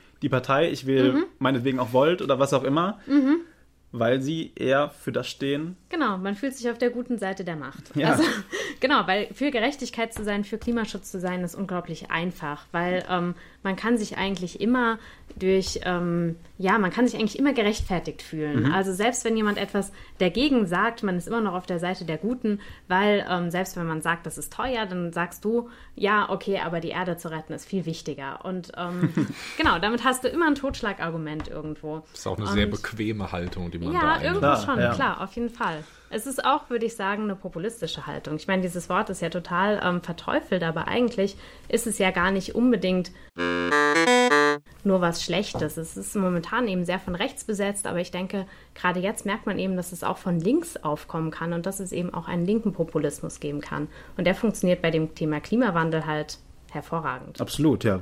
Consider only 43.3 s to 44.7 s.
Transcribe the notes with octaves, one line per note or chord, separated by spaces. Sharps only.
F2
D3
E3
B3
D3